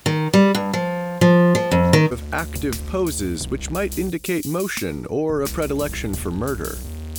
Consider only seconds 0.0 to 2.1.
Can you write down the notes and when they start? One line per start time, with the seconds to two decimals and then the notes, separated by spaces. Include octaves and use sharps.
0.06 D#3
0.34 G3
0.55 G2
0.73 F3
1.21 F3
1.55 F3
1.71 F2
1.93 D#3